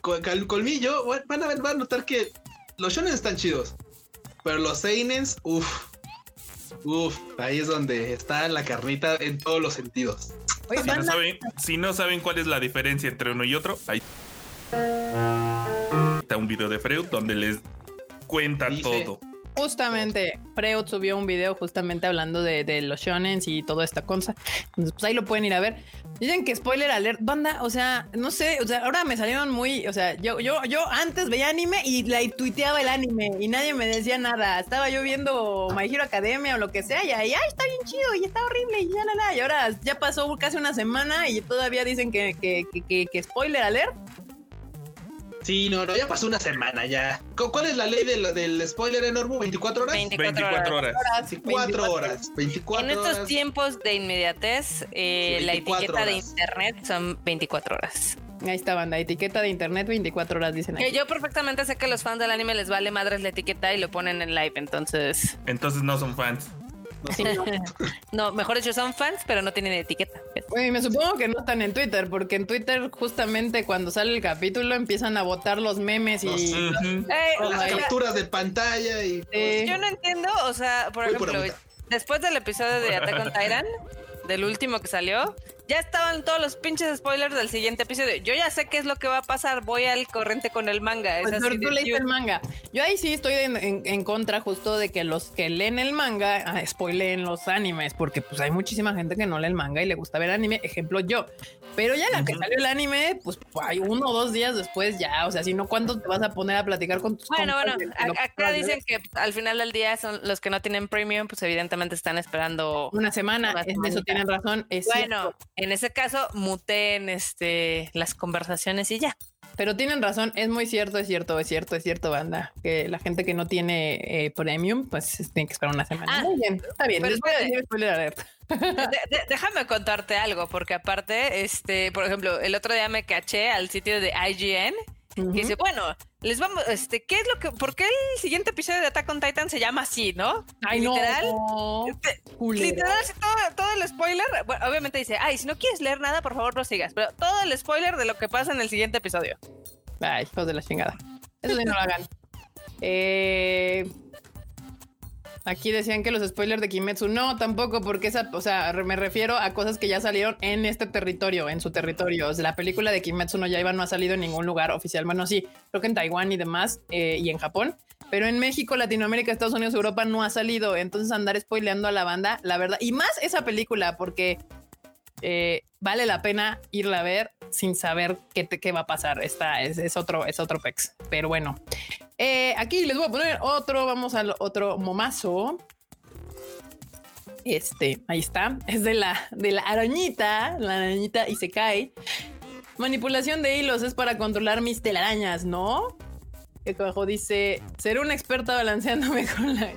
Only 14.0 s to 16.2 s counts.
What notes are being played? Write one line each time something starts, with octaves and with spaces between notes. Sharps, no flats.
A#3
A#2
A3
D#3 F4 G4 A#4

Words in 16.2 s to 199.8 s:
está un video de Freud donde les cuenta todo. Justamente, Freud subió un video justamente hablando de, los shonens y toda esta cosa. Entonces, pues ahí lo pueden ir a ver. Dicen que spoiler alert, banda, o sea, no sé, o sea, ahora me salieron muy, o sea, yo, yo, yo antes veía anime y la tuiteaba el anime y nadie me decía nada. Estaba yo viendo My Hero Academia o lo que sea y ahí, ay, está bien chido y está horrible y ya, la. Y ahora ya pasó casi una semana y todavía dicen que, que, que, que spoiler alert. Sí, no, no, ya pasó una semana ya. ¿Cuál es la ley del, del spoiler enorme? ¿24 horas? 24, horas. 24 horas. 24 en estos tiempos de inmediatez, eh, la etiqueta de internet son 24 horas. Ahí está, la etiqueta de internet 24 horas, dicen Que yo perfectamente sé que a los fans del anime les vale madres la etiqueta y lo ponen en live, entonces. Entonces no son fans. No, mejor dicho, son fans, pero no tienen etiqueta. me supongo que no están en Twitter, porque en Twitter, justamente cuando sale el capítulo, empiezan a votar los memes y las capturas de pantalla. y pues, Yo no entiendo, o sea, por ejemplo, después del episodio de Attack on Titan, del último que salió, ya estaban todos los pinches spoilers del siguiente episodio. Yo ya sé qué es lo que va a pasar. Voy al corriente con el manga. Pues tú leíste el manga. Yo ahí sí estoy en, contra justo de que los que leen el manga ah, spoileen los animes, porque pues hay muchísima gente que no lee el manga y le gusta ver anime. Ejemplo yo. Pero ya la que salió el anime, pues hay uno o dos días después ya. O sea, si no, ¿cuándo te vas a poner a platicar con tus Bueno, bueno, acá dicen que al final del día son los que no tienen premium, pues evidentemente están esperando una semana. En eso tienen razón. Es bueno, en ese caso, muteen este, las conversaciones y ya. Pero tienen razón, es muy cierto, es cierto, es cierto, es cierto, banda. Que la gente que no tiene eh, premium, pues tiene que esperar una semana. Ah, muy bien, está bien. déjame contarte algo, porque aparte, este, por ejemplo, el otro día me caché al sitio de IGN dice, bueno, les vamos, este, ¿qué es lo que, por qué el siguiente episodio de Attack on Titan se llama así, no? Ay, literal, no. Este, literal, todo, todo, el spoiler, bueno, obviamente dice, ay, si no quieres leer nada, por favor no sigas, pero todo el spoiler de lo que pasa en el siguiente episodio. Ay, hijos de la chingada. Eso sí no lo hagan. Eh, Aquí decían que los spoilers de Kimetsu no, tampoco, porque esa, o sea, me refiero a cosas que ya salieron en este territorio, en su territorio. la película de Kimetsu no Yaiba no ha salido en ningún lugar oficial. Bueno, sí, creo que en Taiwán y demás, eh, y en Japón, pero en México, Latinoamérica, Estados Unidos, Europa no ha salido. Entonces andar spoileando a la banda, la verdad, y más esa película, porque eh, vale la pena irla a ver sin saber qué, va a pasar. Esta es, otro, es otro pex. Pero bueno, eh, aquí les voy a poner otro. Vamos al otro momazo. Este, ahí está. Es de la, de la arañita. La arañita y se cae. Manipulación de hilos es para controlar mis telarañas, ¿no? Que abajo dice ser una experta balanceándome con,